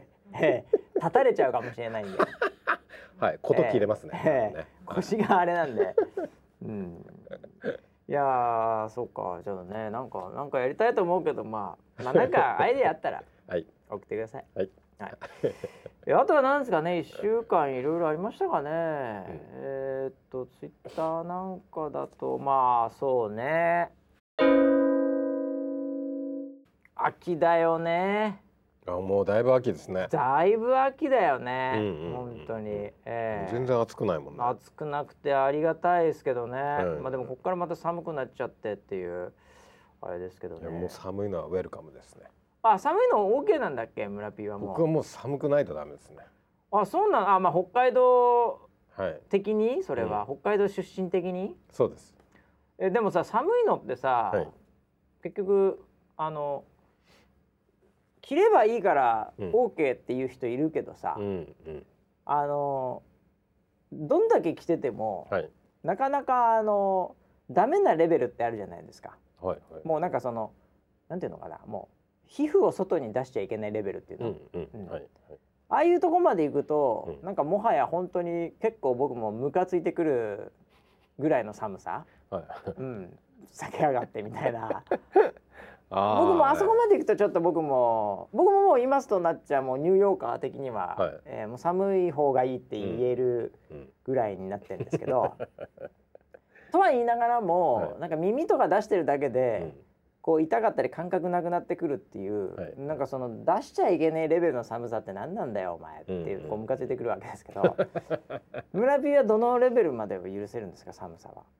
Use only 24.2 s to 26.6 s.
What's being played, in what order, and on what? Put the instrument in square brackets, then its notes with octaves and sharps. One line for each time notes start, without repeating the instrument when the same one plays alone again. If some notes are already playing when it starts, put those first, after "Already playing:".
[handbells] C#4 E4 B4 C5 D#5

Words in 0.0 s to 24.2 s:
ええ立たれちゃうかもしれないんで。はいこと切れますね,、ええ腰があれなんで。うん。いやそうか。じゃあねなんかなんかやりたいと思うけどまあまあなんかアイデアあったら送ってください。はいは い、 あとは何ですかね？1週間いろいろありましたかね、うん、えっとツイッターなんかだとまあそうね。